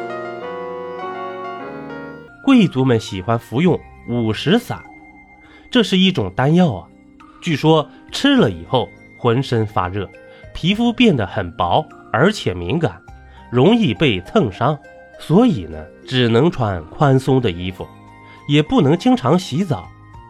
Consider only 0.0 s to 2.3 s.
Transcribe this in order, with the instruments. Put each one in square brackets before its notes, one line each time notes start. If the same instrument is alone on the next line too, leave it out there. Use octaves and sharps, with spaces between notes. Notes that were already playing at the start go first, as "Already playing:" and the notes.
Already playing: [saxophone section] B2 F#3 A#3 F4 [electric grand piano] F5
[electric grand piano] D#5
F5
[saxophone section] F#2 F3 B3 F#4 B4 [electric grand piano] F5
[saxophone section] A#2 F#3 C#4 F#4 [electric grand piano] F#5
[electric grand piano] F5
F#5
F5
[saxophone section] D#2 C#3 G#3 C#4 [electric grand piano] B4
[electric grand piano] A#4